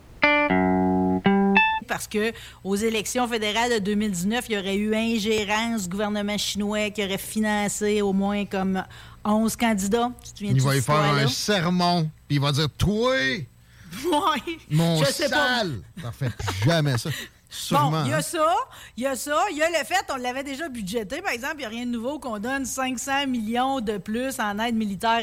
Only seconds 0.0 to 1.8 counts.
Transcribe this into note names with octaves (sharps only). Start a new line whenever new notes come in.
D4
F#2
G3
A5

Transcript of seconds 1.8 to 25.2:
parce que aux élections fédérales de 2019, il y aurait eu ingérence du gouvernement chinois qui aurait financé au moins comme 11 candidats. Tu Il va y faire un sermon, puis il va dire Toi, Ouais. mon Je sais pas. sale! Plus jamais ça. Sûrement. Bon, il y a hein? ça, il y a ça, il y a le fait, on l'avait déjà budgété, par exemple, il n'y a rien de nouveau qu'on donne 500 millions de plus en aide militaire